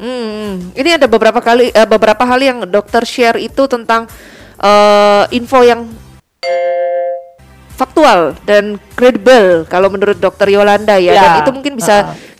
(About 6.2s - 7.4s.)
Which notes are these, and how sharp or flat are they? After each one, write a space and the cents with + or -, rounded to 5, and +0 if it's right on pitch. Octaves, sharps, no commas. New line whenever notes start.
C5 +10 F5 -25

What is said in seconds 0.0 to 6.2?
Hmm, ini ada beberapa kali eh, beberapa hal yang dokter share itu tentang eh, info yang